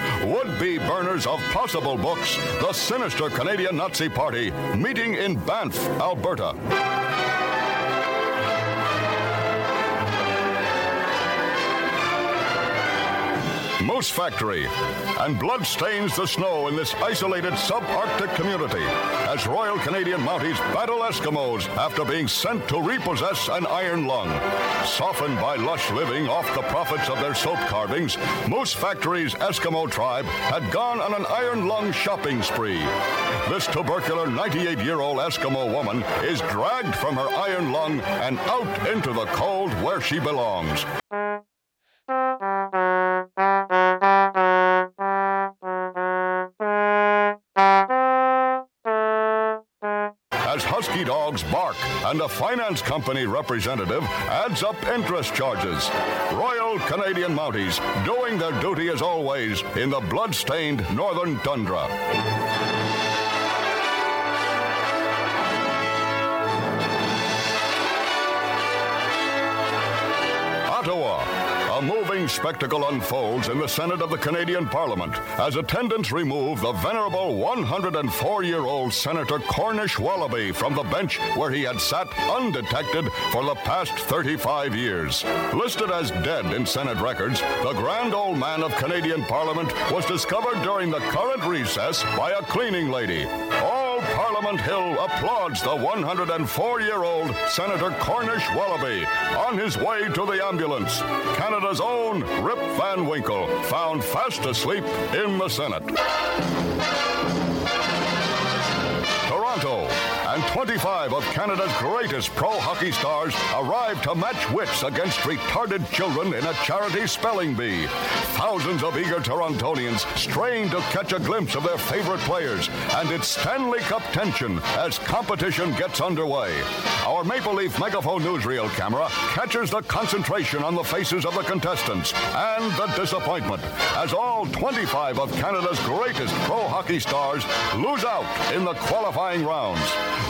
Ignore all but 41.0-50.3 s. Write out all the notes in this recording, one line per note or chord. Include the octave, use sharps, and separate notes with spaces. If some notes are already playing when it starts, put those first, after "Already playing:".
G#3
C4
G3
F#3
G3
F#3
G3
F#3
G3
F#3
F#3
G#3
G3
C4
A3
G#3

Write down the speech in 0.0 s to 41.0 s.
Would be burners of possible books, the sinister Canadian Nazi Party meeting in Banff, Alberta. Moose Factory, and blood stains the snow in this isolated subarctic community as Royal Canadian Mounties battle Eskimos after being sent to repossess an iron lung. Softened by lush living off the profits of their soap carvings, Moose Factory's Eskimo tribe had gone on an iron lung shopping spree. This tubercular 98 year old Eskimo woman is dragged from her iron lung and out into the cold where she belongs